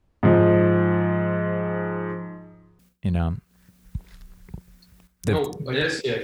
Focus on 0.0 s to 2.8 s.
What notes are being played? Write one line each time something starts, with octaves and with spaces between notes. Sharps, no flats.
G#2 F3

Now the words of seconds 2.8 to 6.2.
you know. The, Well, I guess yeah.